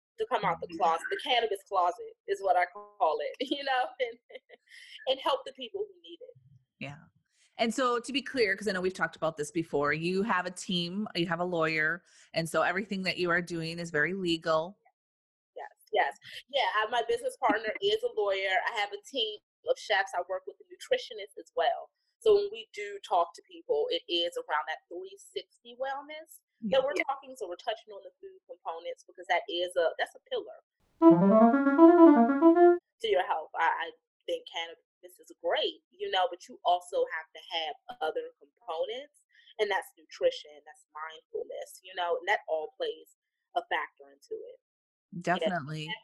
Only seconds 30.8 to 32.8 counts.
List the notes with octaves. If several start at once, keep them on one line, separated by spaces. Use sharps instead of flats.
E4
F3
G3
A3
A#3
C#4
C#4
E4
F4
E4
D4
A#3
C#4
E4
F4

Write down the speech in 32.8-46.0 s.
to your health. I, I think cannabis is great, you know, but you also have to have other components, and that's nutrition, that's mindfulness, you know, and that all plays a factor into it. Definitely.